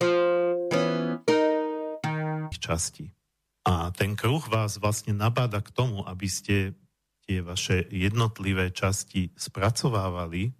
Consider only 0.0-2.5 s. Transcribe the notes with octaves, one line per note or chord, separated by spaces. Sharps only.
F3
E3 B3 C#4
D#4 A#4
D#3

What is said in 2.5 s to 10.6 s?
častí. A ten kruh vás vlastne nabáda k tomu, aby ste tie vaše jednotlivé časti spracovávali,